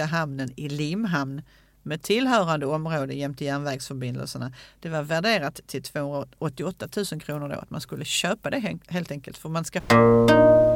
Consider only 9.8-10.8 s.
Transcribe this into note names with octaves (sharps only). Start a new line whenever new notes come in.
A#2
D#4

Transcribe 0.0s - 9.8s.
hamnen i Limhamn med tillhörande område jämte järnvägsförbindelserna. Det var värderat till 288 000 kronor då att man skulle köpa det helt enkelt. För man ska